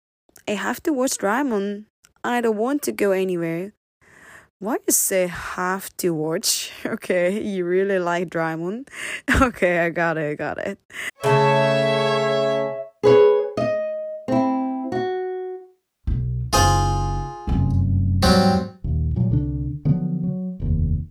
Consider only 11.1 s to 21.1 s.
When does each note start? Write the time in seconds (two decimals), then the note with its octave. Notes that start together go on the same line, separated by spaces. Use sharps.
11.24 C#3 A3 C#5 E5
13.03 G#4 B4 C#5
13.57 D#5
14.28 C4 E4
14.92 F#4
16.07 B1
16.53 F#1 D#4 F4 G#4 C5
17.47 F1 F#2
18.23 E2 G#2 F#3 G3 C4
18.84 A#1 D#2
19.16 A#2 F#3 G3
19.30 C2 D3 D4
19.85 D3 F3 F#3 B3
20.24 F#3
20.60 F1 D#2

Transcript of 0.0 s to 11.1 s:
I have to watch Doraemon. I don't want to go anywhere. Why you say have to watch? Okay, you really like Doraemon? Okay, I got it, I got it.